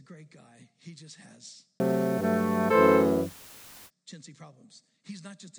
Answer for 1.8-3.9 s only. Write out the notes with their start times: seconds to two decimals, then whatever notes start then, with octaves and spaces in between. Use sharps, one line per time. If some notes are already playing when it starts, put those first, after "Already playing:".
Already playing: C3 F#3 A3
2.19 G2 F#3 A3
2.70 F#2 E3 A3 A4 C5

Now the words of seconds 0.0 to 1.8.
great guy. He just has